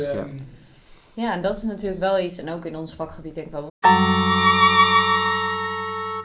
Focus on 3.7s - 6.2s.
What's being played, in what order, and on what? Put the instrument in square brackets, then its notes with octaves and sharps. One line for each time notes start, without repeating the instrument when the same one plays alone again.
[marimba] F#2 F#3 G3 [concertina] A4 C#6 [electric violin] A#5 [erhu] D6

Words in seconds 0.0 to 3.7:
ehm, Ja, en dat is natuurlijk wel iets, en ook in ons vakgebied denk ik wel,